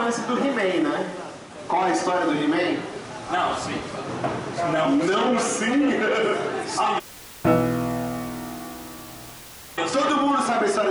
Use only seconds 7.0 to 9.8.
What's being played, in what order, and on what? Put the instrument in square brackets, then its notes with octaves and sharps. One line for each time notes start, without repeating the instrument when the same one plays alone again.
[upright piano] B1 E3 B3 E6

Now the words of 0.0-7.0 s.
lance do He-Man, né? Qual a história do He-Man? Não, sim. Não. Não sim? Ah,